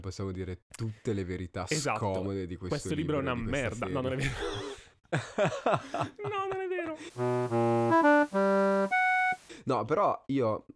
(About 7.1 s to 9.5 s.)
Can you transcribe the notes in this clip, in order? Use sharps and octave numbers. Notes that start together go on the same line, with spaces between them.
B2
A#2
E4
D4
G3
F#5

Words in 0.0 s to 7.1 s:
possiamo dire tutte le verità Esatto. scomode di questo, Questo libro è una di questa merda. No, non è serie. vero. no, non è vero.